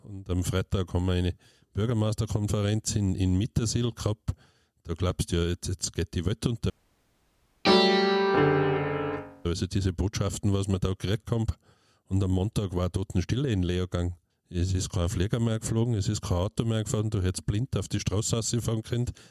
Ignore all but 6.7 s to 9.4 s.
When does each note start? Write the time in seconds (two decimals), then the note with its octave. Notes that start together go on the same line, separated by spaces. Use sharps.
7.66 F#3 G3 A3 G4
8.34 F#1 D3